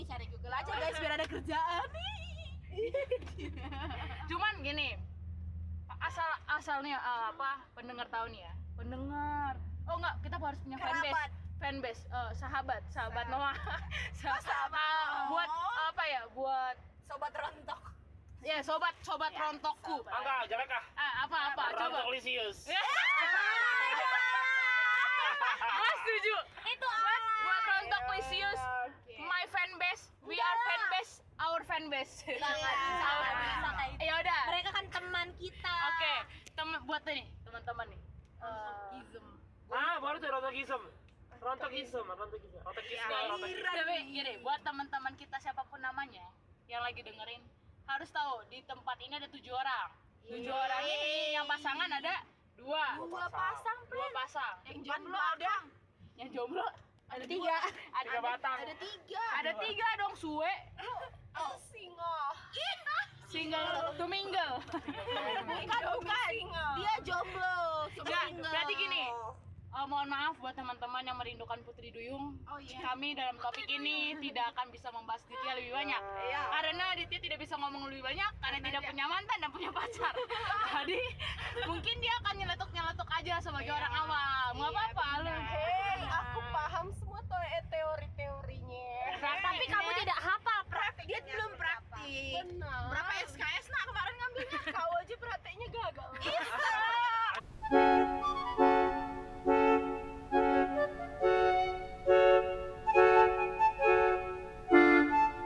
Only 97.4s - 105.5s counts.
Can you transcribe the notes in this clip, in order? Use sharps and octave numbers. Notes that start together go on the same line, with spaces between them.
A5
C#4 F#4 A4 G#5
D6
C#6
B5
C#4 F#4 A4 A5
C#4 F#4 A4
C#4 F#4 A4 G#5
C#5
D5
F5
F#4 A4 C#5 F#5
F#4 A4 C#5
A5
F#4 A4 C#5 G#5
A5
G#5
A5
F#4 A4 C#5 G#5
D4 F4 A4 F#5
A5